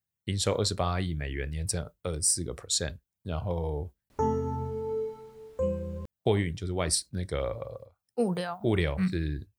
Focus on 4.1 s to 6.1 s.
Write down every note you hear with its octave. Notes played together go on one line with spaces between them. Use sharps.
E2 C3 A3 A4
E2 E3 G3 C5